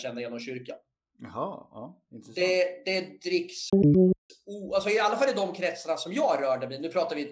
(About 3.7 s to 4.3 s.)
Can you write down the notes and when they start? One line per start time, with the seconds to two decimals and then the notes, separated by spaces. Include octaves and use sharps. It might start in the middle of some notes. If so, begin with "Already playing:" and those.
3.73 G3
3.83 D3
3.94 F#3